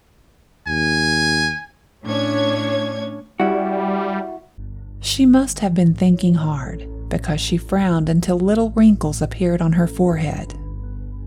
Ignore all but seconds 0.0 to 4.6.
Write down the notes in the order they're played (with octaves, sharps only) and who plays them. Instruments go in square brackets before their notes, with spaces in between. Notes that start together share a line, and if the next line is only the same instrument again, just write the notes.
[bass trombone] D#2 [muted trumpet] G#5
[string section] A2 C#4 D4 C#5 G#6
[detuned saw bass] G3 [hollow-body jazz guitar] C#4 E4 F#4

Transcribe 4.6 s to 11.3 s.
She must have been thinking hard because she frowned until little wrinkles appeared on her forehead.